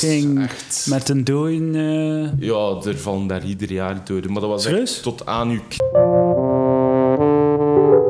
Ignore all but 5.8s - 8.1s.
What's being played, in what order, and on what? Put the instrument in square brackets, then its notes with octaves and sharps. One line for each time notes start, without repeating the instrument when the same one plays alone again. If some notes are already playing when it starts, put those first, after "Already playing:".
Already playing: [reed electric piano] C5
[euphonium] F3 [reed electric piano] D5
[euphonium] C3
D3
D3
[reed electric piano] G4
G#4
B4